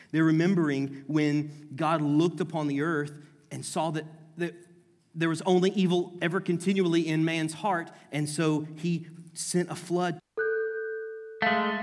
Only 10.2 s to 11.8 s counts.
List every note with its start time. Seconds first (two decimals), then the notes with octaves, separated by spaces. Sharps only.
10.37 A4 F#6 G6
11.42 G#3 A3 F5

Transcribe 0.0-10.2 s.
They're remembering when God looked upon the earth and saw that, that there was only evil ever continually in man's heart, and so he sent a flood